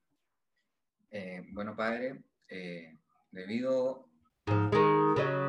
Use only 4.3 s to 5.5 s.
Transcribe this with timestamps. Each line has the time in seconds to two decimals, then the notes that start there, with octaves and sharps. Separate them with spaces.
4.47 G#2 F3
4.72 D#3 G#3
5.16 C#3 F#3 D#5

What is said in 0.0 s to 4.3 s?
Eh, bueno, padre, debido